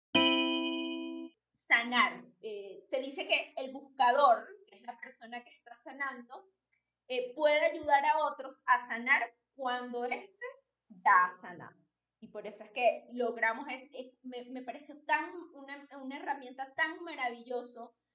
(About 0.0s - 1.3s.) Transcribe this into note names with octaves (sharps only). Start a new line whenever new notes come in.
C4 E4 D#7 F#7 G7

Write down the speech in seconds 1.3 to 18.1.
sanar. Eh, se dice que el buscador, que es la persona que está sanando, eh, puede ayudar a otros a sanar cuando éste ya ha sanado. Y por eso es que logramos, me, me, pareció tan, una, una, herramienta tan maravilloso